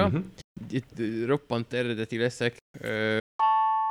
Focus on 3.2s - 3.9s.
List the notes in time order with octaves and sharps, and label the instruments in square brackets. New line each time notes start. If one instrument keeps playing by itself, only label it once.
[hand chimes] A5 C#6